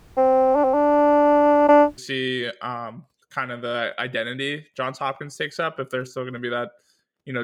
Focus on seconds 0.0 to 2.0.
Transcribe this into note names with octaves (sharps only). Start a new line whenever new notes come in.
C4
D4
C4
D4
D4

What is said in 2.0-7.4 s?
see um, kind of the identity Johns Hopkins takes up. If they're still going to be that you know